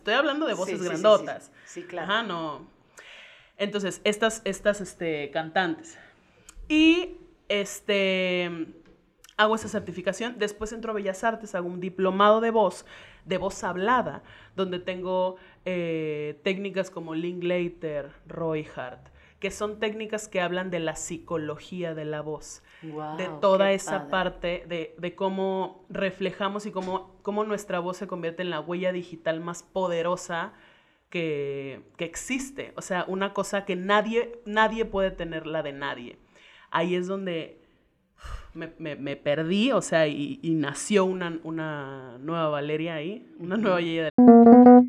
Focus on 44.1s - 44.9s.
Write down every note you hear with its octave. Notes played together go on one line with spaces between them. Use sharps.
B3
A#3
A#3
B3
B3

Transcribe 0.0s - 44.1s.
Estoy hablando de voces grandotas. Sí, claro. Ajá, no. Entonces, estas, estas este, cantantes. Y este, hago esa certificación, después entro a Bellas Artes, hago un diplomado de voz, de voz hablada, donde tengo eh, técnicas como Linklater, Roy Hart, que son técnicas que hablan de la psicología de la voz, de toda esa parte de, de, cómo reflejamos y cómo, cómo nuestra voz se convierte en la huella digital más poderosa que, que existe. O sea, una cosa que nadie, nadie puede tener la de nadie ahí es donde me, perdí, o sea, y, nació una, una, nueva Valeria ahí, una nueva Yeye de